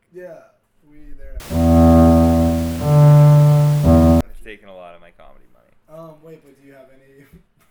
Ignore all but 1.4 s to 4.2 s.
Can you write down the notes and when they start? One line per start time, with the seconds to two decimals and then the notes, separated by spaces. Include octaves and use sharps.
1.54 E2
2.82 D3
3.85 E2